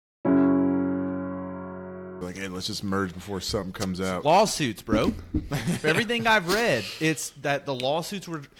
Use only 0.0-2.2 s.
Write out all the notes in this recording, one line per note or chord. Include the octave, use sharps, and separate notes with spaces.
F#2 C#3 F#3 C#4 E4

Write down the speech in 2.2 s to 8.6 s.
Like, hey, let's just merge before something comes out. lawsuits, bro. Everything I've read, it's that the lawsuits were.